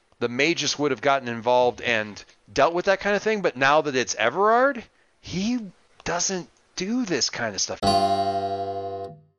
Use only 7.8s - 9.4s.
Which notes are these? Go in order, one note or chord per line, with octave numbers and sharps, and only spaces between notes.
G2 F4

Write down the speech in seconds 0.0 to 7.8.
the Magus would have gotten involved and dealt with that kind of thing. But now that it's Everard, he doesn't do this kind of stuff.